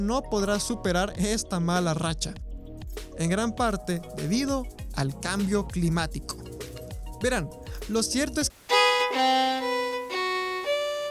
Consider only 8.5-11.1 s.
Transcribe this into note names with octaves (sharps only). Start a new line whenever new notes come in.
G#4 B4
C4 G5
B4
F#4
D5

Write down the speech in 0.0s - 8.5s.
no podrá superar esta mala racha, en gran parte debido al cambio climático. Verán, lo cierto es